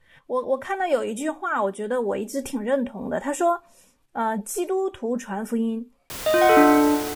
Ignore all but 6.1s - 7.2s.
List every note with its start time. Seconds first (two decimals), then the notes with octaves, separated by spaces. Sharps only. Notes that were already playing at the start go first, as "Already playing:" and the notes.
6.26 D#5
6.34 F4
6.42 F#5
6.49 A4
6.57 D4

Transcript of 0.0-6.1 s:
我我看到有一句话，我觉得我一直挺认同的。他说，呃，基督徒传福音，